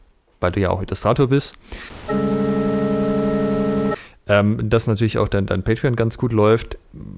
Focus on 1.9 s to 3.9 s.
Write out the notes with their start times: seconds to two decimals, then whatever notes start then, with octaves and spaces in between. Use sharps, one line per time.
2.09 C#3 G3 G#3 C#4 A4 D#5